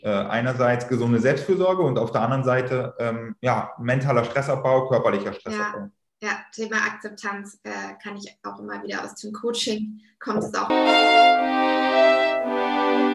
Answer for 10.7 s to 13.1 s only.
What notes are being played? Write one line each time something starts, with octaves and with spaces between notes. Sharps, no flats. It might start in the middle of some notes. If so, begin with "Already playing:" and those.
Already playing: C4 D#4 F#4 A4
F5
C4 D#4 G4
E5
B3 D4 G4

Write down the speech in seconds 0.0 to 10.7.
Äh, einerseits gesunde Selbstfürsorge und auf der anderen Seite ähm, ja, mentaler Stressabbau, körperlicher Stressabbau. Ja. Ja, Thema Akzeptanz äh, kann ich auch immer wieder aus dem Coaching, kommt es auch